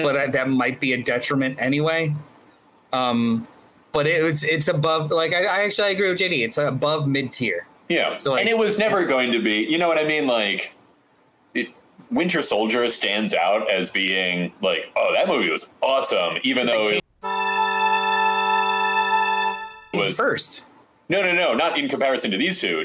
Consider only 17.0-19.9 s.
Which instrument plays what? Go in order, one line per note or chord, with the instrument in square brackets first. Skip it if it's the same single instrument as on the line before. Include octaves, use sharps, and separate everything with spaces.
[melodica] G3 A4 [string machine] A5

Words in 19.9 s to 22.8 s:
was first No, no, no, not in comparison to these two.